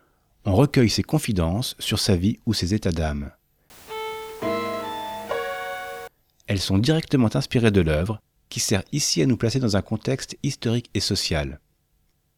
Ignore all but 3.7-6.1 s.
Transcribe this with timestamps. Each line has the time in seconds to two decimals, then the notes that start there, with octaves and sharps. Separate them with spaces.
3.88 A4
4.42 G#2 A#3 E4 E5 C6
4.83 A5
5.29 A#4 C#5 F#5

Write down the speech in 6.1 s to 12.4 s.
Elles sont directement inspirées de l'œuvre, qui sert ici à nous placer dans un contexte historique et social.